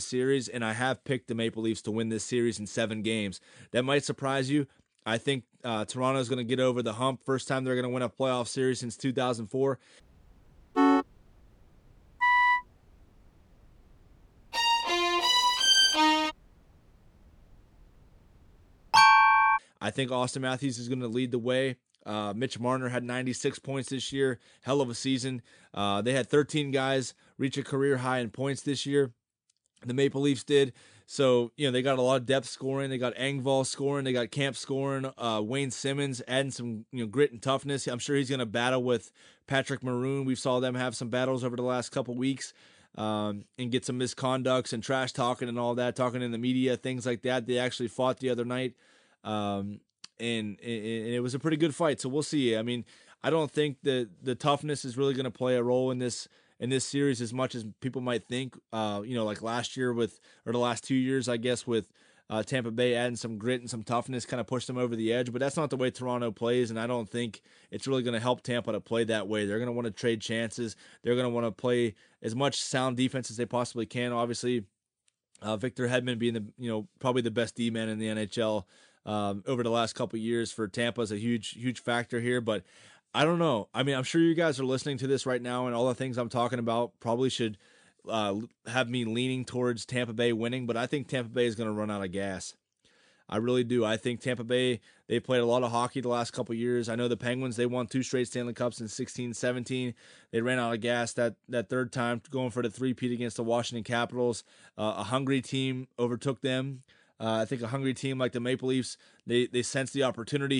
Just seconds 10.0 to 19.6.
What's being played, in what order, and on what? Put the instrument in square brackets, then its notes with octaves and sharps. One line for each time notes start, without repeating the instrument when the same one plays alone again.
[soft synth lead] C#4 [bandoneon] F#4 A4
[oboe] B5
[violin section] A#5
F4
B5
G6
D#4
[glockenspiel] A5 A#5 C#6 G6 D7